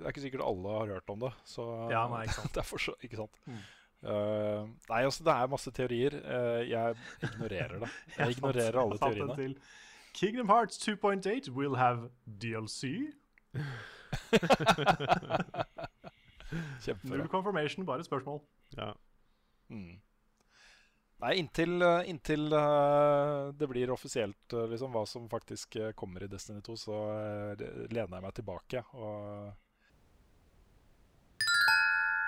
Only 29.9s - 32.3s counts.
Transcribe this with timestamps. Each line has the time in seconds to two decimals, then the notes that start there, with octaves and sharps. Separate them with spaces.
31.41 A6
31.47 F6
31.54 G#6
31.61 F#6
31.68 A5